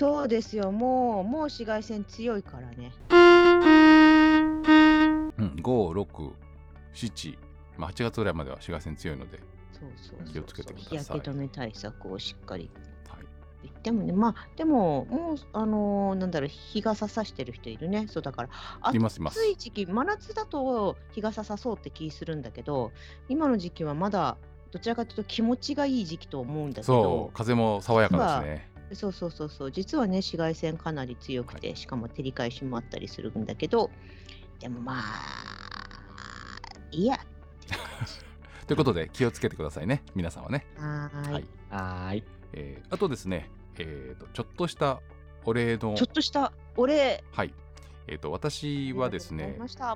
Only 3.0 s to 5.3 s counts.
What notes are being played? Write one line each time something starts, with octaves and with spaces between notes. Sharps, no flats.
F4
D#4
D#4